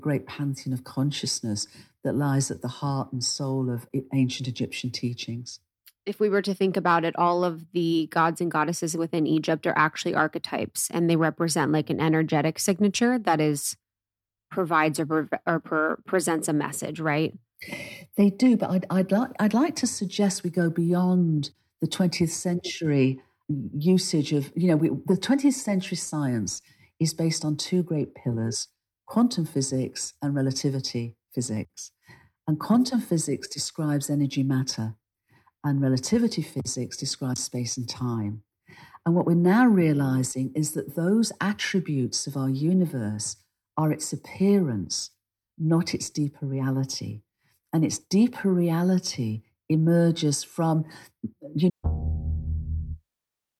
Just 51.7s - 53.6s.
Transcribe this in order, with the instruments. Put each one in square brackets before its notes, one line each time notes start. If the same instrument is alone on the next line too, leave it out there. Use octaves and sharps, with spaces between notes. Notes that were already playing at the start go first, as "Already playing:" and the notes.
[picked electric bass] E1 D#2